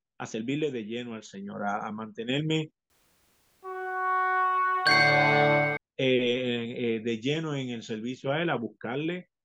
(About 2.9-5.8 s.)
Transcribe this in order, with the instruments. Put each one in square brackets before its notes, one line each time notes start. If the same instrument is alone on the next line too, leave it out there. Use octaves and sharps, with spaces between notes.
[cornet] F#4
[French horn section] A2 D3 [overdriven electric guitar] F#5 [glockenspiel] G6 C7 C#7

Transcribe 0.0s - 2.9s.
a servirle de lleno al Señor, a mantenerme